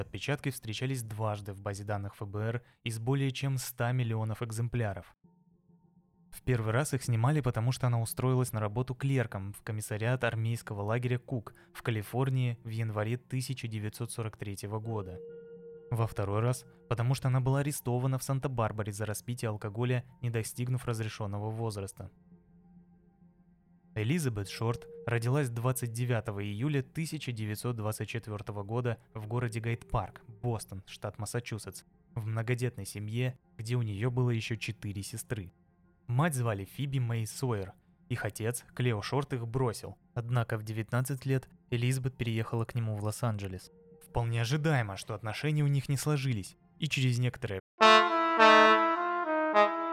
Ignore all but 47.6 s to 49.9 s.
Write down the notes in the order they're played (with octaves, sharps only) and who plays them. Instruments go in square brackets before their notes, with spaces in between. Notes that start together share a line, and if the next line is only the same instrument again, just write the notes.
[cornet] A3 [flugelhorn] F4
[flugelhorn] E4
[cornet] A3 [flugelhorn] D#4
[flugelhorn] E4
F4
D#4
[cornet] G#3 [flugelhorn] E4